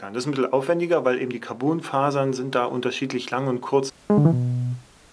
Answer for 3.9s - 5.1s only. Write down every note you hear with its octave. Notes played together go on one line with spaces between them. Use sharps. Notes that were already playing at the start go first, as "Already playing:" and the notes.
G#3
D3
E3
B2